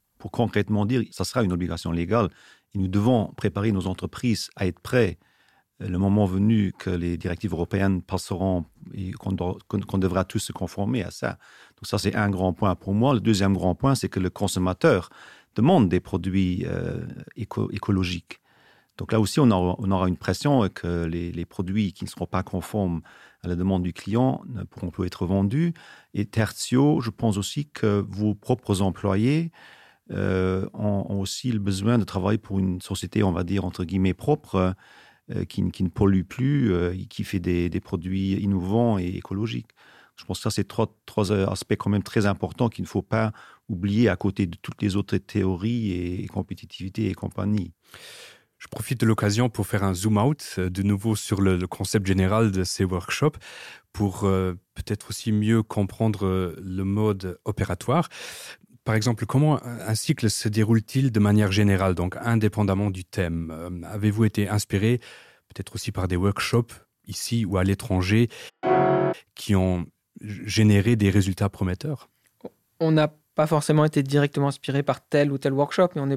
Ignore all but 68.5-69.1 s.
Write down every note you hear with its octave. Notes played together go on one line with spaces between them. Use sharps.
D2 C#3 F#3 C#4 E4 F#5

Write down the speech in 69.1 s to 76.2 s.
qui ont généré des résultats prometteurs? On n'a pas forcément été directement inspiré par tel ou tel workshop, mais on est